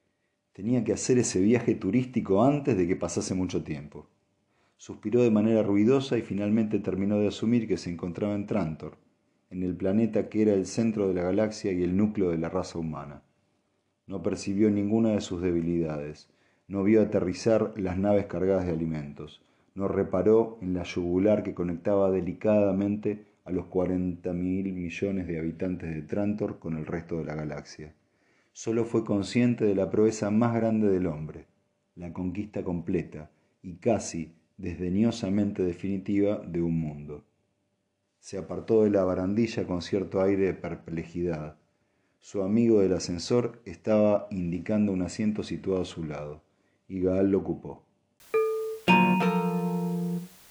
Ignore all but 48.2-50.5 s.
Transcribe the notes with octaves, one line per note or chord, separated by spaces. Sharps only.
A4
D2 A#2 F3 F#3 A#5 D#7 F7
F3 A4 A#4